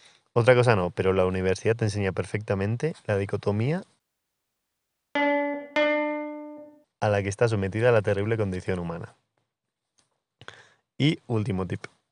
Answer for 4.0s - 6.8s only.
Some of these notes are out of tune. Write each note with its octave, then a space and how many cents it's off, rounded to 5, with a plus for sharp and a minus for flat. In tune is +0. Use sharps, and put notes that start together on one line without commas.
D4 -35
D4 +30